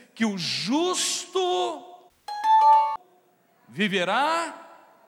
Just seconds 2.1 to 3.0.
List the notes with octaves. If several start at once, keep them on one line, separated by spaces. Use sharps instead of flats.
G#5
A5
D5
C#5